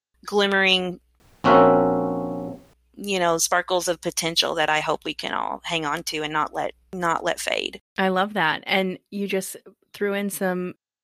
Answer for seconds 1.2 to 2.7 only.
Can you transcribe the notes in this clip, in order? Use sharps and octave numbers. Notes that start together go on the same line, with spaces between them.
A#1 C4 C#4 F#4 A#4 E5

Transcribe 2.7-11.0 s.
you know, sparkles of potential that I hope we can all hang on to and not let not let fade. I love that. And you just threw in some